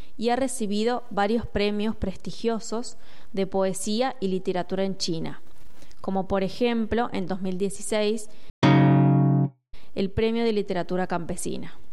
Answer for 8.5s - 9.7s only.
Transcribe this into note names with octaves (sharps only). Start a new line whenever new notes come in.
C#3 F#3 D#4